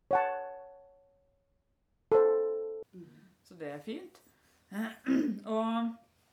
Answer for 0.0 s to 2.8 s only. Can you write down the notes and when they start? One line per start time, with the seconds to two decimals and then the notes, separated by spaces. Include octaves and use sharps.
0.11 C#5 F#5 A5
2.12 A4 C5